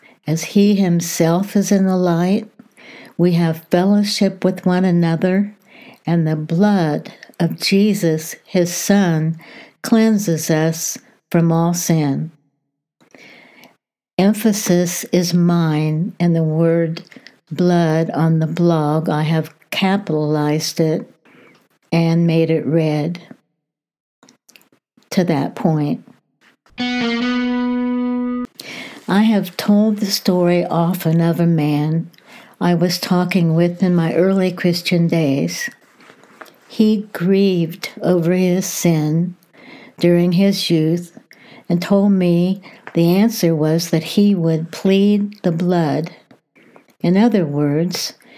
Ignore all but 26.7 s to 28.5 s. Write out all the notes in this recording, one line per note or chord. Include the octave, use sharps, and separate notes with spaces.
B3
A#3
B3